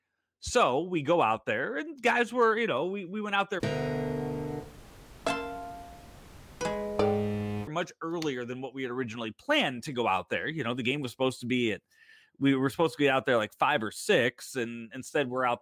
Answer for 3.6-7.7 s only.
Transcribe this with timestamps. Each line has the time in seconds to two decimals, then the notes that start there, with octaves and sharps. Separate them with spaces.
3.63 D2 B2 D3 A#4
5.26 C#4 A#4 E5 F5 A5 C6
6.61 G#3 B4
6.99 G#2 G#4 A4 D5 G5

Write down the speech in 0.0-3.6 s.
So we go out there, and guys were, you know, we, we went out there